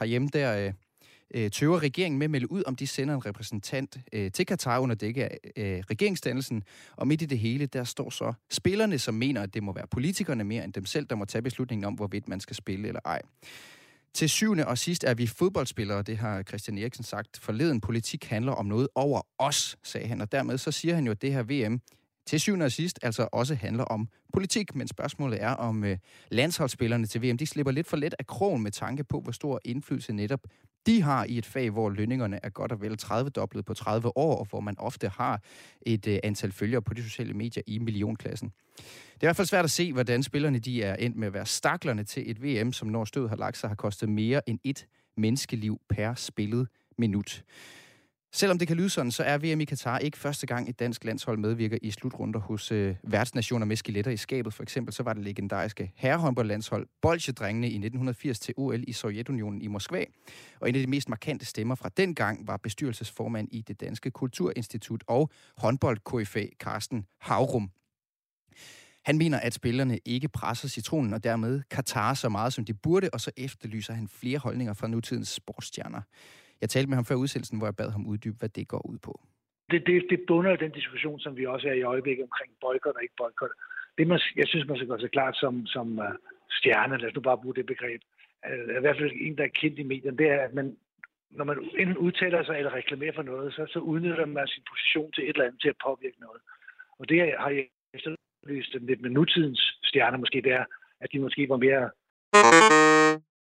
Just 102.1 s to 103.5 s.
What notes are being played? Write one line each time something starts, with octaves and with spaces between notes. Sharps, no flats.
G#3
A#2
E3
A3
D#3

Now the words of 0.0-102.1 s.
Herhjemme der øh, øh, tøver regeringen med at melde ud, om de sender en repræsentant øh, til Katar under dække af øh, regeringsdannelsen. Og midt i det hele, der står så spillerne, som mener, at det må være politikerne mere end dem selv, der må tage beslutningen om, hvorvidt man skal spille eller ej. Til syvende og sidst er vi fodboldspillere, det har Christian Eriksen sagt. Forleden politik handler om noget over os, sagde han, og dermed så siger han jo, at det her VM til syvende og sidst altså også handler om politik, men spørgsmålet er, om øh, landsholdsspillerne til VM, de slipper lidt for let af krogen med tanke på, hvor stor indflydelse netop de har i et fag, hvor lønningerne er godt og vel 30-doblet på 30 år, og hvor man ofte har et øh, antal følgere på de sociale medier i millionklassen. Det er i hvert fald svært at se, hvordan spillerne de er endt med at være staklerne til et VM, som når stød har lagt sig, har kostet mere end et menneskeliv per spillet minut. Selvom det kan lyde sådan, så er VM i Katar ikke første gang et dansk landshold medvirker i slutrunder hos øh, værtsnationer med skeletter i skabet. For eksempel så var det legendariske herrehåndboldlandshold Bolsjedrengene i 1980 til OL i Sovjetunionen i Moskva. Og en af de mest markante stemmer fra den gang var bestyrelsesformand i det Danske Kulturinstitut og håndbold Carsten Havrum. Han mener, at spillerne ikke presser citronen og dermed Katar så meget, som de burde, og så efterlyser han flere holdninger fra nutidens sportsstjerner. Jeg talte med ham før udsendelsen, hvor jeg bad ham uddybe, hvad det går ud på. Det, det, det bunder den diskussion, som vi også er i øjeblikket omkring boykot og ikke boykot. Det, man, jeg synes, man skal gøre sig klart som, som uh, stjerne, lad os nu bare bruge det begreb, uh, i hvert fald en, der er kendt i medierne, det er, at man, når man enten udtaler sig eller reklamerer for noget, så, så udnytter man sin position til et eller andet til at påvirke noget. Og det har jeg efterlyst lidt med nutidens stjerner måske, det er, at de måske var mere